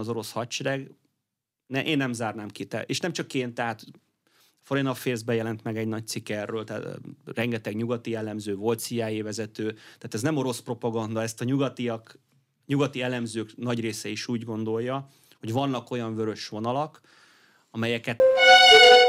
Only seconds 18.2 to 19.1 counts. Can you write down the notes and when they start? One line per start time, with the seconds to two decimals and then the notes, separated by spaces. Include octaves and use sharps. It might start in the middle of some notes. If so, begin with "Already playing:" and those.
Already playing: C5
18.40 F#5
18.71 A4
18.81 B4